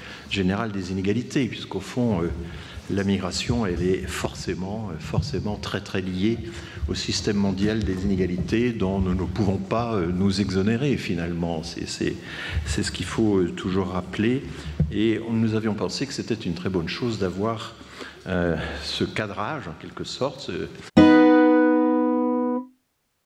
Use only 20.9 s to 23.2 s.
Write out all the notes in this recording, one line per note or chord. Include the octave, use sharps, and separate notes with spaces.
B3 D#4 B4